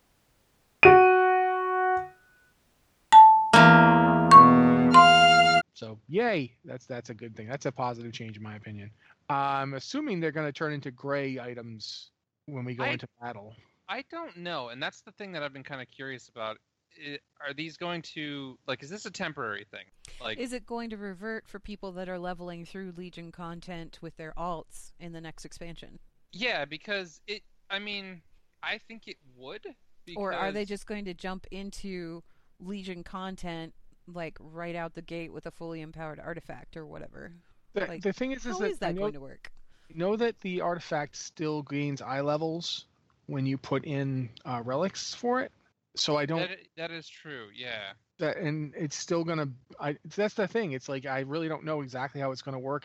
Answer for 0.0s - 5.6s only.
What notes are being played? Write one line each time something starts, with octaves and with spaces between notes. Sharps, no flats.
F#4 D#7
A5
E2 A#3
B2 C#6
F5 C6 F6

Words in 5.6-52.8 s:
So yay, that's that's a good thing. That's a positive change in my opinion. I'm assuming they're going to turn into gray items when we go I- into battle. I don't know, and that's the thing that I've been kind of curious about. I are these going to like? Is this a temporary thing? Like, Is it going to revert for people that are leveling through Legion content with their alts in the next expansion? yeah, because it. I mean, I think it would. Because, Or are they just going to jump into Legion content like right out the gate with a fully empowered artifact or whatever? The, Like, the thing is, is How that, is I that know, going to work? know that the artifact still gains eye levels when you put in uh, relics for it. So I don't, That, that is true. Yeah. that, and it's still gonna. I that's the thing. It's like I really don't know exactly how it's gonna work.